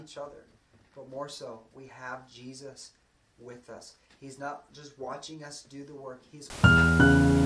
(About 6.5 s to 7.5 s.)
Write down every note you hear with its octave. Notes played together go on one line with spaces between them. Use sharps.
E2 F6
C#3 F#6